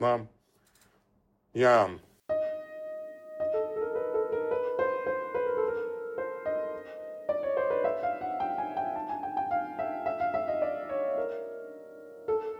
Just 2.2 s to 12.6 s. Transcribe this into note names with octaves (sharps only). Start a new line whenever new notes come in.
D#5
D#5
A4
A4
A#4
B4
A4
A#4
B4
C5
C5
B4
A#4
A4
A#4
C5
D#5
D5
C#5
C5
B4
E5
F5
F#5
G5
G#5
G5
A5
G#5
G5
G5
F5
E5
E5
F5
E5
D#5
D5
C#5
A#4
A4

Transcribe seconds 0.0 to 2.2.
нам Иоанн.